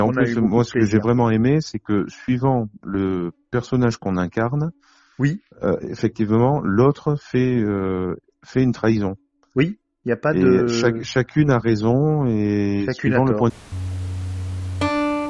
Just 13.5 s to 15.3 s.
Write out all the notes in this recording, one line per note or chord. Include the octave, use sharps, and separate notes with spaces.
F#2
D4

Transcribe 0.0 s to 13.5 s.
Et en plus, moi, ce que j'ai vraiment aimé, c'est que suivant le personnage qu'on incarne, Oui, euh, effectivement, l'autre fait euh, fait une trahison. oui. Il n'y a pas et de chaque- chacune a raison et Chacune suivant le point